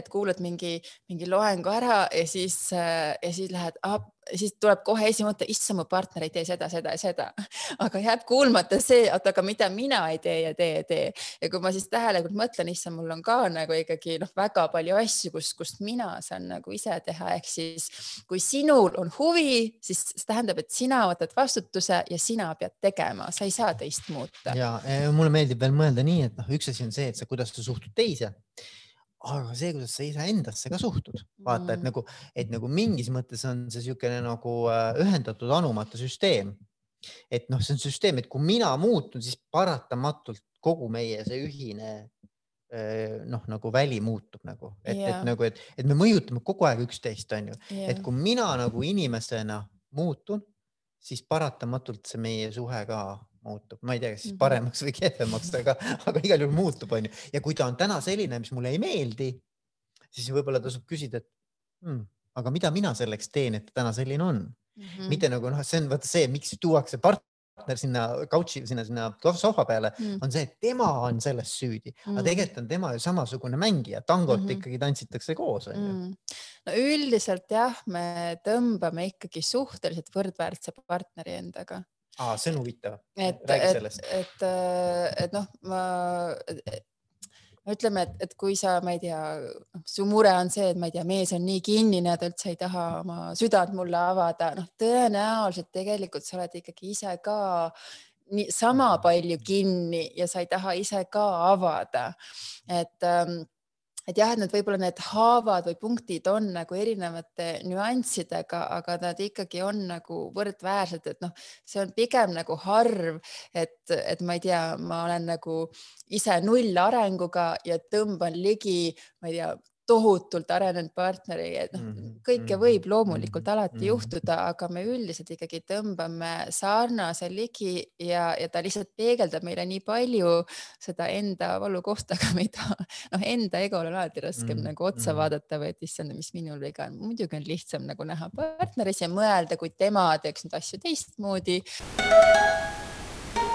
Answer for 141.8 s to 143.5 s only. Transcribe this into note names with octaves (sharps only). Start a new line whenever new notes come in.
F#5
E5
F#5
G#5
A#4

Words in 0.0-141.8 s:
et kuulad mingi, mingi loengu ära ja siis, ja siis lähed siis tuleb kohe esimene mõte, issand, mu partner ei tee seda, seda ja seda, aga jääb kuulmata see, oota, aga mida mina ei tee ja tee ja tee. ja kui ma siis tähelepanelikult mõtlen, issand, mul on ka nagu ikkagi noh, väga palju asju, kus, kust mina saan nagu ise teha, ehk siis kui sinul on huvi, siis see tähendab, et sina võtad vastutuse ja sina pead tegema, sa ei saa teist muuta. ja mulle meeldib veel mõelda nii, et noh, üks asi on see, et sa, kuidas sa suhtud teise aga see, kuidas sa iseendasse ka suhtud, vaata, et nagu, et nagu mingis mõttes on see niisugune nagu äh, ühendatud anumate süsteem. et noh, see on süsteem, et kui mina muutun, siis paratamatult kogu meie see ühine noh, nagu väli muutub nagu, et yeah., et nagu, et, et me mõjutame kogu aeg üksteist, on ju yeah., et kui mina nagu inimesena muutun, siis paratamatult see meie suhe ka muutub, ma ei tea, kas siis paremaks või kehvemaks, aga, aga igal juhul muutub, onju. ja kui ta on täna selline, mis mulle ei meeldi, siis võib-olla tasub küsida, et hmm, aga mida mina selleks teen, et ta täna selline on mm. -hmm. mitte nagu noh, see on vaata see, miks tuuakse partner sinna couch'i, sinna, sinna sohva peale mm, -hmm. on see, et tema on selles süüdi mm, -hmm. aga tegelikult on tema ju samasugune mängija, tangot mm -hmm. ikkagi tantsitakse koos, onju. -hmm. no üldiselt jah, me tõmbame ikkagi suhteliselt võrdväärse partneri endaga aa, see on huvitav. et, et, et, et noh, ma ütleme, et, et kui sa, ma ei tea, su mure on see, et ma ei tea, mees on nii kinnine, ta üldse ei taha oma südant mulle avada, noh, tõenäoliselt tegelikult sa oled ikkagi ise ka nii sama palju kinni ja sa ei taha ise ka avada. et ähm, et jah, et need võib-olla need haavad või punktid on nagu erinevate nüanssidega, aga nad ikkagi on nagu võrdväärsed, et noh, see on pigem nagu harv, et, et ma ei tea, ma olen nagu ise nullarenguga ja tõmban ligi, ma ei tea tohutult arenenud partneri, et noh, kõike võib loomulikult alati juhtuda, aga me üldiselt ikkagi tõmbame sarnase ligi ja, ja ta lihtsalt peegeldab meile nii palju seda enda valukohta, aga me ei taha, noh, enda egole on alati raskem mm, nagu otsa mm. vaadata või et issand, mis minul viga on. muidugi on lihtsam nagu näha partneris ja mõelda, kui tema teeks neid asju teistmoodi,